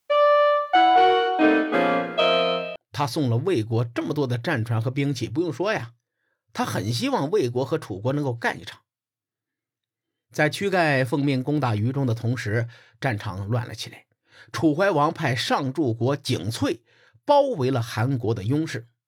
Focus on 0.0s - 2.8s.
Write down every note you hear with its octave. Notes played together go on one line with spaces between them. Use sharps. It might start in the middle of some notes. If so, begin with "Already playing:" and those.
D5
E4 F#5
F#4 A#4 F#5
G3 A3 A#3 C4 D#4
A#2 F3 A#3 B3 C#4 G#4
F3 C4 A#4 D#5 E5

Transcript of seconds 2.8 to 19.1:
他送了魏国这么多的战船和兵器，不用说呀。他很希望魏国和楚国能够干一场。在屈盖奉命攻打于中的同时，战场乱了起来。楚怀王派上柱国景翠包围了韩国的雍氏，